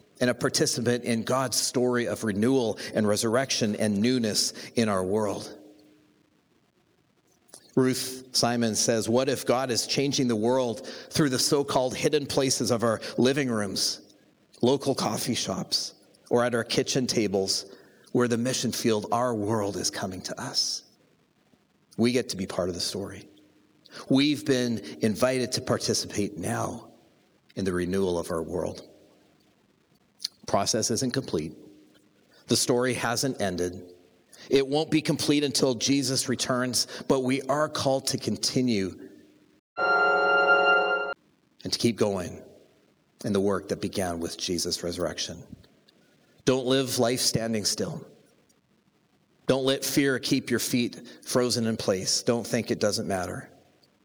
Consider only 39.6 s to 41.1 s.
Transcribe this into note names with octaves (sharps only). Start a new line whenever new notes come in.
C2 G#2 F3 F#3 F6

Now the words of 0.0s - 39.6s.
and a participant in God's story of renewal and resurrection and newness in our world. Ruth Simon says, What if God is changing the world through the so called hidden places of our living rooms, local coffee shops, or at our kitchen tables? where the mission field, our world is coming to us. We get to be part of the story. We've been invited to participate now in the renewal of our world. Process isn't complete. The story hasn't ended. It won't be complete until Jesus returns, but we are called to continue